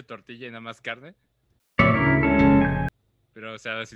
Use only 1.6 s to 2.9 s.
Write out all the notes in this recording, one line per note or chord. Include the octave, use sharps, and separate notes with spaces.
A2 C3 F3 C#5 D5 E5
D2 C#3 E4 A#4
G#3 C#4 A4
F1 A#2 C#3
G#5 G6